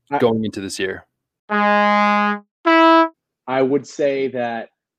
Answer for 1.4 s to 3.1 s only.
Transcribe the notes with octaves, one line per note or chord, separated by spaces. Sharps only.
G#3
E4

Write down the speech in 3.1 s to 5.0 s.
I would say that